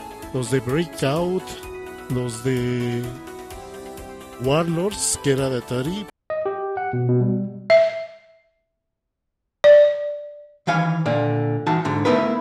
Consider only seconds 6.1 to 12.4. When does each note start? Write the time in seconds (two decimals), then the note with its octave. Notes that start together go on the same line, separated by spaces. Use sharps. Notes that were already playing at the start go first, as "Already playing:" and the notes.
6.30 D#5
6.46 G4
6.77 F#5
6.93 B2
7.09 B2
7.21 G3
7.70 E5
9.64 D5
10.67 D#3 E3 F5 G#5
11.06 A#2 D3 D5
11.66 E3 D#4 F#4 A5
11.85 G#2 D3
12.05 A3 B3 D#4 E4 A#4 B4